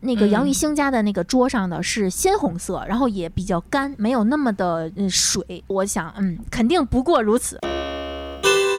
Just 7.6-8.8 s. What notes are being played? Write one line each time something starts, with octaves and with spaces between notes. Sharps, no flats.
C#2
G4 B4 C5 A5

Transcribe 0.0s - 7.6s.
那个杨玉兴家的那个桌上的是鲜红色，然后也比较干，没有那么的嗯水。我想，嗯，肯定不过如此。